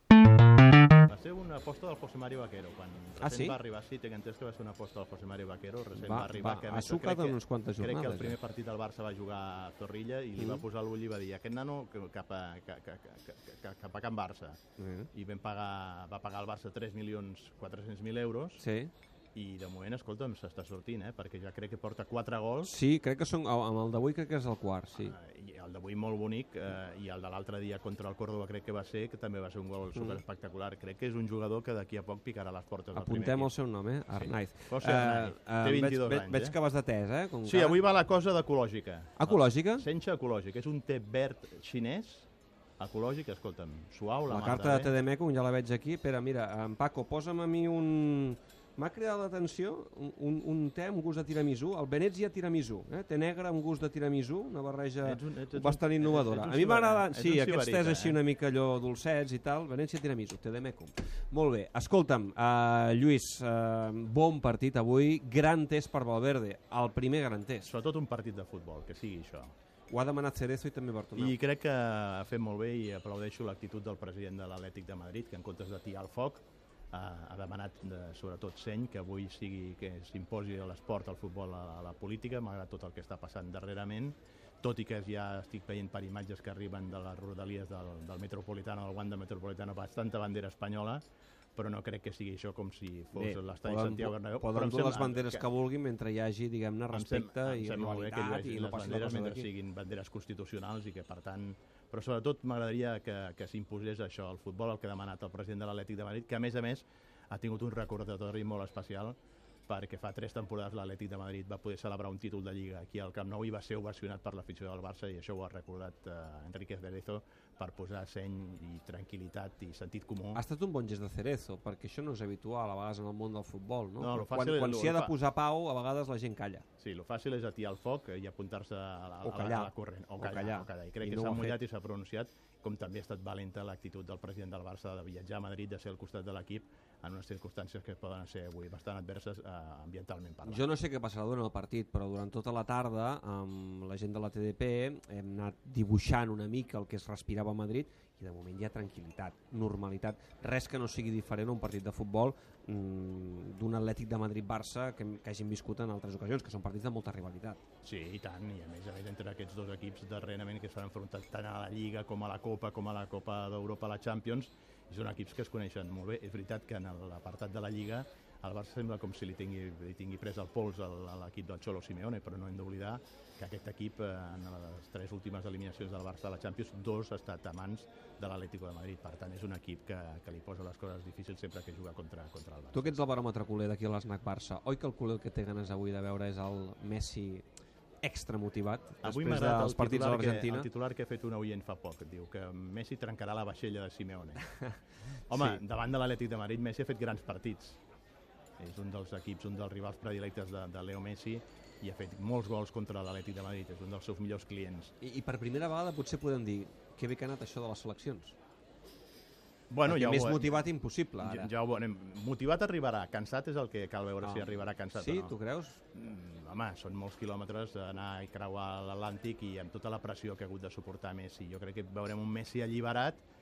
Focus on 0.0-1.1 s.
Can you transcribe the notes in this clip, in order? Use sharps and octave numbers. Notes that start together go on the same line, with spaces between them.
A3
A2
A#2
C3
D3
D#3